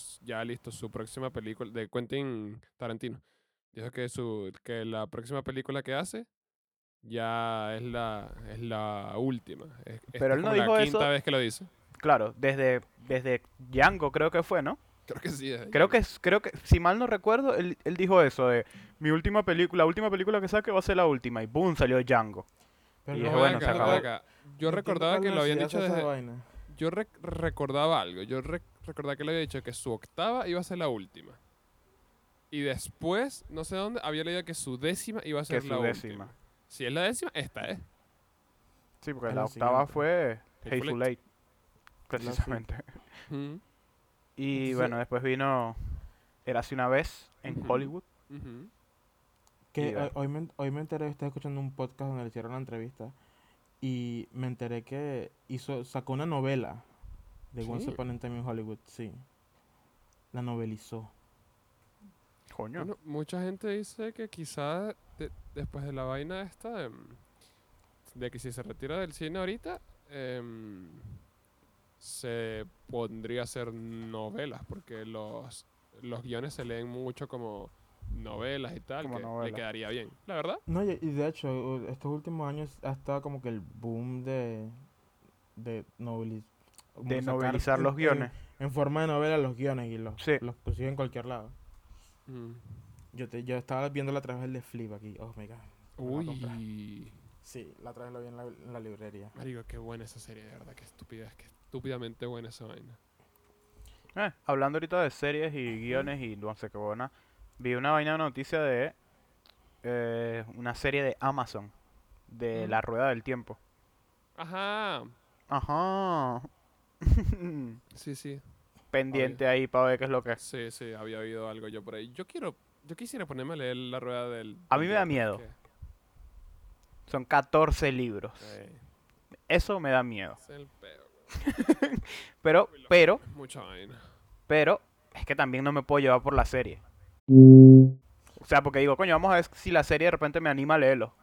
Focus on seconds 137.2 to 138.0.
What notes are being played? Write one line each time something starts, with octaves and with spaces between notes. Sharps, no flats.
C3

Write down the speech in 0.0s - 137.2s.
ya listo su próxima película, de Quentin Tarantino. Dijo que su que la próxima película que hace ya es la es la última. Es- Pero es él no como la dijo quinta vez que lo dice. Claro, desde, desde Django creo que fue, ¿no? Creo que sí. Creo que, creo que, si mal no recuerdo, él, él dijo eso de mi última película, la última película que saque va a ser la última. Y boom, salió Django. Pero Y no, es Ven bueno, acá, se ven acabó. acá. Yo recordaba que lo habían dicho desde... vaina. Yo rec- recordaba algo. Yo rec- recordaba que le había dicho que su octava iba a ser la última. Y después, no sé dónde, había leído que su décima iba a Que ser su la décima. última. Si es la décima, esta es. Sí, porque Es la la octava fue Hateful Eight. Precisamente. Y bueno, después vino Érase una vez en. Hollywood. ujú. Que hoy, hoy me, hoy me enteré, estaba escuchando un podcast donde le hicieron la entrevista y me enteré que hizo, sacó una novela de Once. Upon a Time in Hollywood, sí. La novelizó. Coño. Bueno, mucha gente dice que quizá de- después de la vaina esta de, de que si se retira del cine ahorita, em, se pondría a hacer novelas, porque los, los guiones se leen mucho como novelas y tal, Como que le quedaría bien. La verdad, No, y, de hecho, estos últimos años ha estado como que el boom de, de, noveliz- novelizar los en- guiones. En, forma de novela los guiones y los, Sí. los consiguen en cualquier lado. mm. Yo, te, yo estaba viéndola a través del de Flip aquí. Oh my god. La. Uy, Sí, la otra vez lo vi en la, en la librería. marico, qué buena esa serie, de verdad, qué estupidez, qué estúpidamente buena esa vaina. Eh, hablando ahorita de series y guiones y no sé qué buena. Vi una vaina de noticia de eh, una serie de Amazon. De Mm. La Rueda del Tiempo. Ajá, Ajá. sí, sí. Pendiente ahí para ver qué es lo que es. Sí, sí, había oído algo yo por ahí. Yo quiero, yo quisiera ponerme a leer la rueda del... A mí me da miedo. Son 14 libros. Eso me da miedo. es el peo, Pero, pero, es mucha vaina. pero, es que también no me puedo llevar por la serie.